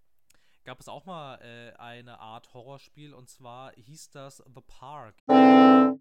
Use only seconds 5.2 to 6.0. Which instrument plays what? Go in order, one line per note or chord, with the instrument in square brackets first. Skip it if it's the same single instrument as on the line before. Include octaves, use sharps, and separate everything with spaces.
[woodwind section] G#2 D3 E3 C4